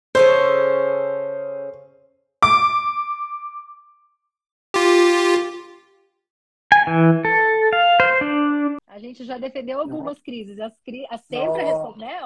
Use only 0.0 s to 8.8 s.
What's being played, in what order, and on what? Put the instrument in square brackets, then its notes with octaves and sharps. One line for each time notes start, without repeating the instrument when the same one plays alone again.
[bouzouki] C#3 C#4 A4 [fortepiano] C5
[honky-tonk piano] D6
[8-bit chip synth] F4 G4
[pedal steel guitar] G#5
E3
A4
F5
C5
D4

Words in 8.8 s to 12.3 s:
A gente já defendeu algumas Nossa. crises. As, cri... a sempre a né?